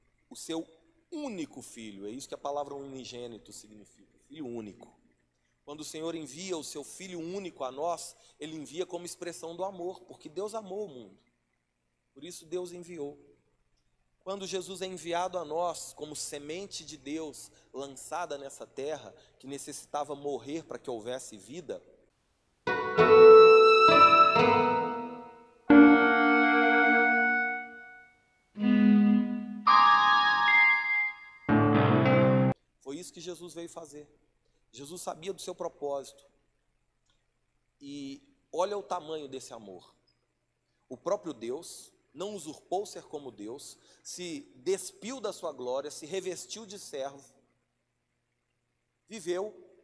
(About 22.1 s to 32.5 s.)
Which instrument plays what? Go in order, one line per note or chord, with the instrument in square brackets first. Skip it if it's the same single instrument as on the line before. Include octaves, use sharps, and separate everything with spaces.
[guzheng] F#4 B4
[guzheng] A3 B3 F#4 [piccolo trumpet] E6
[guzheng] E4 D5
A#3 B3
[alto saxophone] A#3 [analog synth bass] D4 [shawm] F#5
[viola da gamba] G#3 B3
[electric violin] G#5 A#5 [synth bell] C6 D6 D#6
[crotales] C7
[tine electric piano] A2 D3
[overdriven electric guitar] C2
[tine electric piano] C4